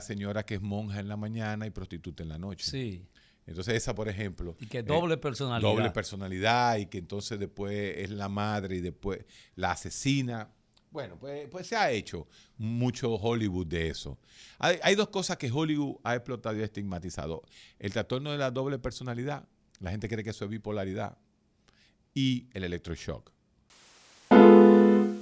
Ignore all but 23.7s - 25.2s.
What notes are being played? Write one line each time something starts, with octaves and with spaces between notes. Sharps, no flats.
G#3 B3 F4 A4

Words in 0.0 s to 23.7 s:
señora que es monja en la mañana y prostituta en la noche. Sí. Entonces esa, por ejemplo. Y que doble personalidad. Doble personalidad y que entonces después es la madre y después la asesina. Bueno, pues, pues se ha hecho mucho Hollywood de eso. Hay, hay dos cosas que Hollywood ha explotado y ha estigmatizado. El trastorno de la doble personalidad. La gente cree que eso es bipolaridad. Y el electroshock.